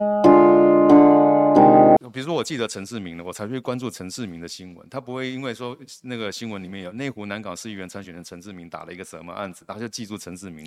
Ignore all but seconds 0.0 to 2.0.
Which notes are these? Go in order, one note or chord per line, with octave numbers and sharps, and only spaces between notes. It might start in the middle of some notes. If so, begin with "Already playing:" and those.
Already playing: G#3
D3 G#3 F4
D3 G#3
C3 D#3 G#3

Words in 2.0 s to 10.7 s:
比如说，我记得陈世明的，我才去关注陈世明的新闻。他不会因为说那个新闻里面有内湖南港市议员参选人陈世明打了一个什么案子，他就记住陈世明。